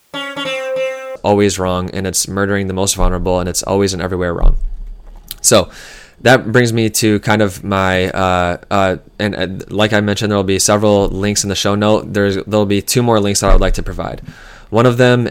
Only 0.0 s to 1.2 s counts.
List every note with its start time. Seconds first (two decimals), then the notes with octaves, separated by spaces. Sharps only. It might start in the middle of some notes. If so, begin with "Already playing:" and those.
0.14 C#4
0.36 C#4
0.45 C4
0.76 C4